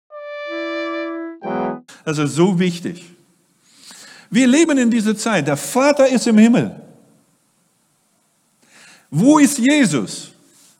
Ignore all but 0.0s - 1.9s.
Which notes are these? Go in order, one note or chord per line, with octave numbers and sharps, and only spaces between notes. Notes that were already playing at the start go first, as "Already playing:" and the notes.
D5
E4
E3 F#3 G#3 B3 G5